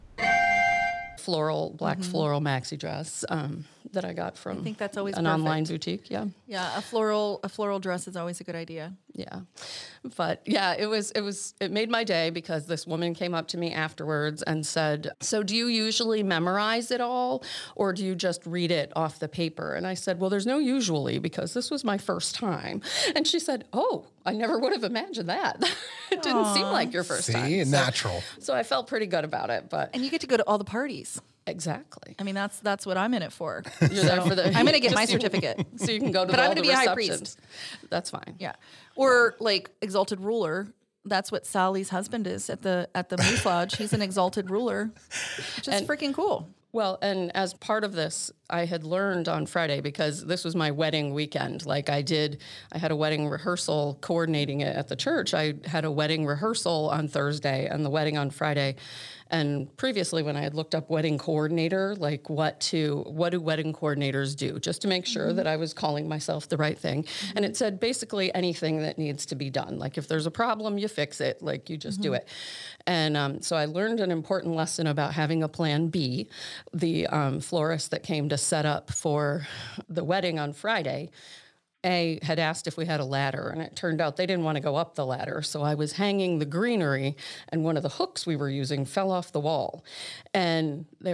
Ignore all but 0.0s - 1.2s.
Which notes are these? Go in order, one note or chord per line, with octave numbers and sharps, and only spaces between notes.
F5 G5